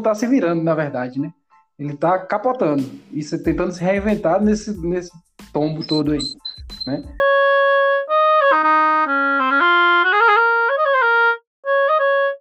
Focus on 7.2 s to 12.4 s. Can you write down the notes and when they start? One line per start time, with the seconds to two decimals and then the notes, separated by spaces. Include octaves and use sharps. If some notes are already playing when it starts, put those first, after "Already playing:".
Already playing: C#5
8.09 D#5
8.41 C#5
8.52 D#4
8.63 D#4
9.07 C#4
9.39 C4
9.50 C#4
9.61 F4
10.04 F#4
10.13 G#4
10.21 A#4
10.28 G#4
10.37 A#4
10.69 C#5
10.78 D#5
10.85 C#5
10.94 C5
11.02 A#4
11.66 C#5
11.88 D#5
11.99 C#5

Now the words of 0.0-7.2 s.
está se virando, na verdade, né? Ele está capotando e tentando se reinventar nesse, nesse tombo todo aí. Né?